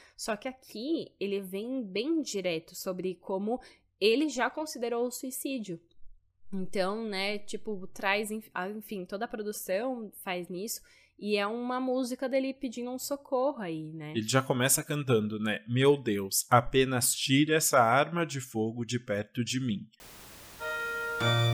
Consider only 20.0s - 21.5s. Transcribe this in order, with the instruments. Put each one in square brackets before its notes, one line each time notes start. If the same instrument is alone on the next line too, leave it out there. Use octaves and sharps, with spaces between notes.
[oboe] A#4 [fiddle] D#5
[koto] A#2 [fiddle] D#5 D6